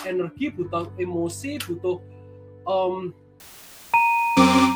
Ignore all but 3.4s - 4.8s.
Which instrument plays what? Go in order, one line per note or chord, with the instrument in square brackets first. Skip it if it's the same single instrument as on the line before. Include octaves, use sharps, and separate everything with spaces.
[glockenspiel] A#5 D#7
[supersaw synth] F#2 C4 D6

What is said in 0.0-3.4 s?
energi, butuh emosi, butuh um,